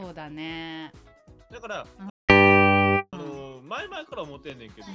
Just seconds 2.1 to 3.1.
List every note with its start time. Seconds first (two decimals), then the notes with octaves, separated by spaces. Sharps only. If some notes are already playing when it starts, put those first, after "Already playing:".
2.30 G2 G4